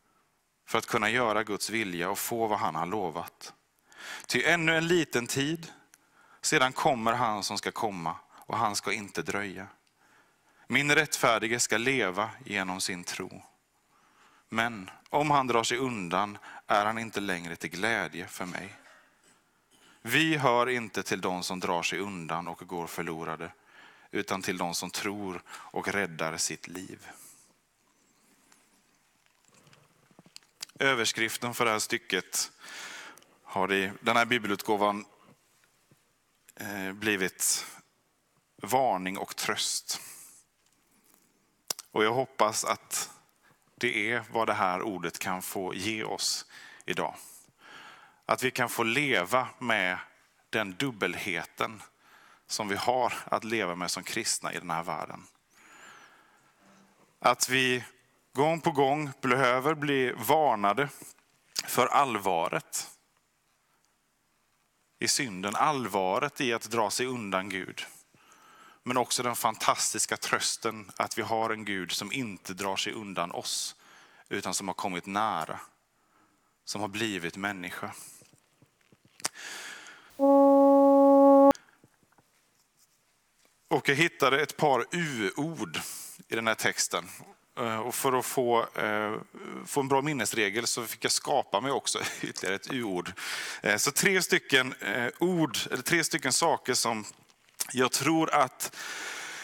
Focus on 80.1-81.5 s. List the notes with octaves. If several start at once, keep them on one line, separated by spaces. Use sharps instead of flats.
C#4